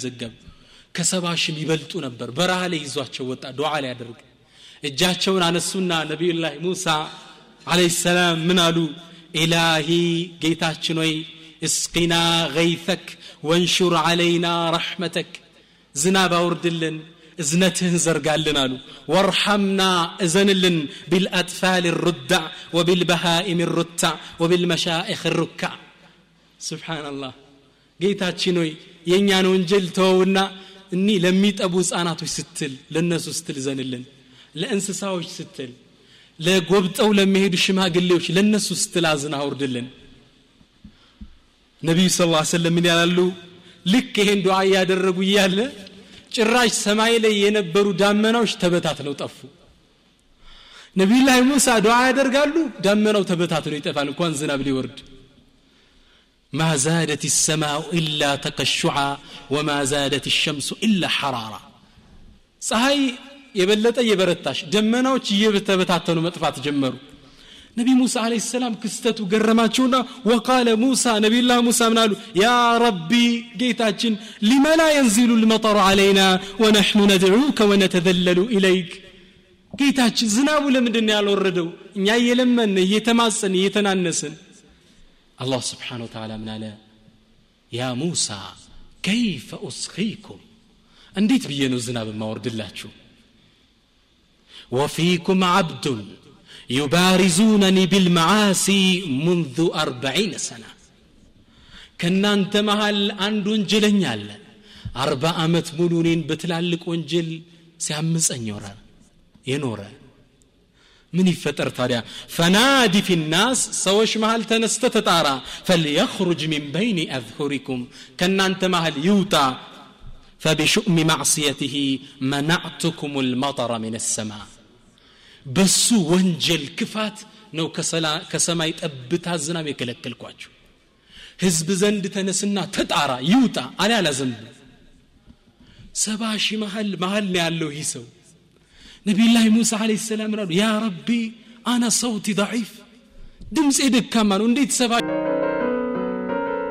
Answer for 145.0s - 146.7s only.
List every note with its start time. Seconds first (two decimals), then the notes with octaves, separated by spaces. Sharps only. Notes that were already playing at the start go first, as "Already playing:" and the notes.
Already playing: D#3 F#3 A#4 C5
145.08 C#5 D#5
145.25 C#4 A4 B4
145.42 A#4 C5
145.60 B3 A4 B4
145.95 F#3 A4 B4
146.29 C#4 A#4 C5
146.46 A4 B4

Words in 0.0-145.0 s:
ዘገብ። ከሰባ ሺህ የሚበልጡ ነበር። በረሃ ላይ ይዟቸው ወጣ ዱዓ ላይ ያደርግ እጃቸውን አነሱና ነቢዩላህ ሙሳ አለይሂ ሰላም ምን አሉ? ኢላሂ ጌታችን ወይ እስቂና ገይተክ ወንሹር አለይና ረሕመተክ ዝናብ አውርድልን እዝነትህን ዘርጋልን አሉ ወርሐምና እዘንልን ቢልአጥፋል ሩዳዕ ወቢልበሃኢም ሩታዕ ወቢልመሻኢኽ ሩካዕ ስብሓናላህ ጌታችን ሆይ የእኛን ወንጀል ተወውና እኒ ለሚጠቡ ህፃናቶች ስትል ለእነሱ ስትል ዘንልን ለእንስሳዎች ስትል ለጎብጠው ለሚሄዱ ሽማግሌዎች ለእነሱ ስትል አዝን አውርድልን ነቢዩ ስ ላ ሰለም ምን ያላሉ ልክ ይሄን ዱዓ እያደረጉ እያለ ጭራሽ ሰማይ ላይ የነበሩ ዳመናዎች ተበታትነው ጠፉ ነቢዩላህ ሙሳ ዱዓ ያደርጋሉ ደመናው ተበታትኖ ይጠፋል እንኳን ዝናብ ሊወርድ ما زادت السماء إلا تقشعا وما زادت الشمس إلا حرارا ፀሐይ የበለጠ እየበረታሽ ደመናዎች እየተበታተኑ መጥፋት ጀመሩ ነቢ ሙሳ አለ ሰላም ክስተቱ ገረማቸውና ወቃለ ሙሳ ነቢዩላህ ሙሳ ምን አሉ ያ ረቢ ጌታችን ሊመላ የንዚሉ ልመጠሩ አለይና ወነሕኑ ነድዑከ ወነተዘለሉ ኢለይክ ጌታችን ዝናቡ ለምንድን ነው ያልወረደው እኛ እየለመን እየተማጸን እየተናነስን አላህ ስብሓን ወተላ ምን አለ ያ ሙሳ ከይፈ ኡስኺኩም እንዴት ብዬ ነው ዝናብ የማወርድላችሁ ወፊኩም ዓብዱን يبارزونني بالمعاصي منذ أربعين سنة ከእናንተ መሃል አንድ ወንጀለኛ አለ አርባ ዓመት ሙሉ እኔን በትላልቅ ወንጀል ሲያምፀኝ ይኖራል የኖረ ምን ይፈጠር ታዲያ ፈናዲ ፊ ናስ ሰዎች መሃል ተነስተ ተጣራ ፈልየኽሩጅ ሚን በይኒ አዝሁሪኩም ከእናንተ መሃል ይውጣ فبشؤم معصيته منعتكم المطر من السماء በሱ ወንጀል ክፋት ነው ከሰማይ ጠብታ ዝናብ የከለከልኳቸው ህዝብ ዘንድ ተነስና ተጣራ ይውጣ አለ አላዘንብ ሰባ ሺህ መሀል መሀል ያለው ይህ ሰው። ነቢዩላህ ሙሳ አለ ሰላም ራሉ ያ ረቢ አና ሰውቲ ضعيف ድምፄ ደካማ ነው እንዴት ሰባ